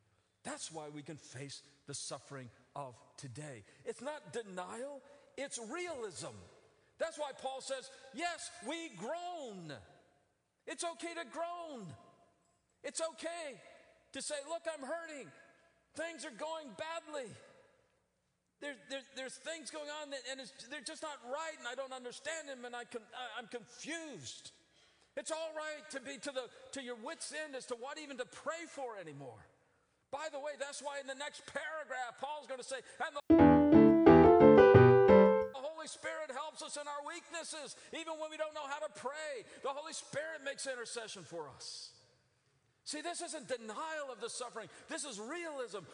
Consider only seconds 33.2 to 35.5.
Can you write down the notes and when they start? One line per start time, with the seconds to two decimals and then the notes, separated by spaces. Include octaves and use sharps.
33.30 E4
33.38 E2 D4
33.72 D3 A3 E4
34.06 E2 E4 G4
34.23 F4 A4
34.40 D3 A3 A4 C5
34.57 G4 B4
34.74 B2 G4 B4
35.08 G3 A4 C5